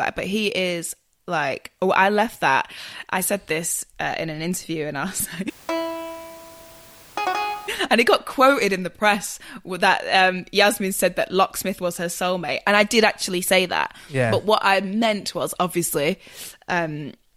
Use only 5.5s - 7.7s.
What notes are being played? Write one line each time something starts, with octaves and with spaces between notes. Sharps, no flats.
E4
G#4
F#4
G#4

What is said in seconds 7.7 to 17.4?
and it got quoted in the press that um, Yasmin said that Locksmith was her soulmate, and I did actually say that. Yeah. But what I meant was obviously. Um,